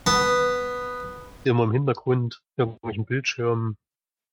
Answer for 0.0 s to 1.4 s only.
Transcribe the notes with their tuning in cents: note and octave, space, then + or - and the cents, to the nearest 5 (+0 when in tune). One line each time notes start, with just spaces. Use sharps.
B3 +0 A5 +0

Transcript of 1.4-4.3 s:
immer im Hintergrund irgendwelchen Bildschirmen